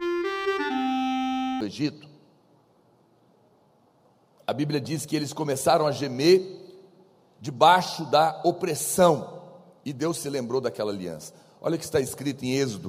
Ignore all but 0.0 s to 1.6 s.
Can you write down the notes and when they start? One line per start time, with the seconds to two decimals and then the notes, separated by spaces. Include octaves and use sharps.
0.01 F4
0.24 G4
0.47 G4
0.59 D4
0.70 C4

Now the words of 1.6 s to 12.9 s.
Egito, a Bíblia diz que eles começaram a gemer debaixo da opressão, e Deus se lembrou daquela aliança. Olha o que está escrito em Êxodo,